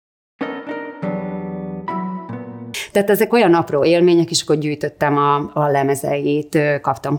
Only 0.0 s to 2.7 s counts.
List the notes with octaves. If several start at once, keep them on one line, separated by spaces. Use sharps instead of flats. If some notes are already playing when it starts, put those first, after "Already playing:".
B3 C#4 D#4 A4 A#4 D#5
D4 D#4 A#4
E2 F#3 G3 B3 D4
F#3 E4 F#4 B5
A#2 B3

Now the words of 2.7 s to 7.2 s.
Tehát ezek olyan apró élmények, és akkor gyűjtöttem a, a lemezeit, kaptam